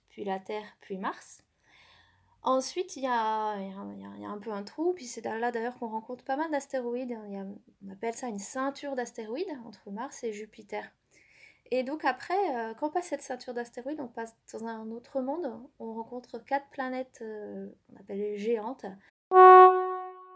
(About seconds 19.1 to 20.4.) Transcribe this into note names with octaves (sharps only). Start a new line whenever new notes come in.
F#4